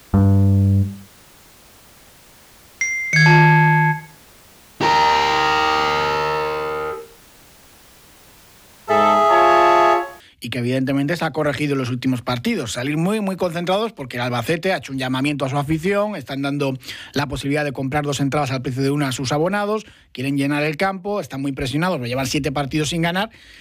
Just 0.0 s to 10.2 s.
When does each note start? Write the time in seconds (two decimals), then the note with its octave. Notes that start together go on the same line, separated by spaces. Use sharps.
0.14 G2
2.81 C7
3.13 D#3 G#6 C#7
3.26 F4 A5
4.81 G4 A#4
8.89 G#2 G#4 A4 E5
9.31 F4 C#5 A5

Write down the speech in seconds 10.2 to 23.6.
y que evidentemente se ha corregido en los últimos partidos. Salir muy, muy concentrados porque el Albacete ha hecho un llamamiento a su afición, están dando la posibilidad de comprar dos entradas al precio de una a sus abonados, quieren llenar el campo, están muy presionados por llevar siete partidos sin ganar